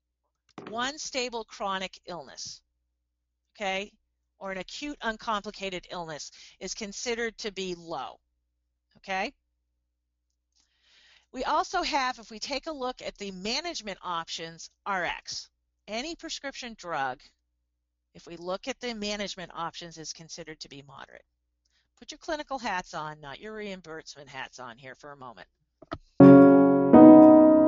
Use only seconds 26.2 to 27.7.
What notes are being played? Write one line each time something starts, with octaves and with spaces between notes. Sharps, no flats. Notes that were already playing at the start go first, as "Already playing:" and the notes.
Already playing: C#3 F#3 C#4
B3 D#4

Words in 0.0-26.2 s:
one stable chronic illness, okay, or an acute uncomplicated illness is considered to be low, okay? We also have, if we take a look at the management options, RX. Any prescription drug, if we look at the management options, is considered to be moderate. Put your clinical hats on, not your reimbursement hats on here for a moment.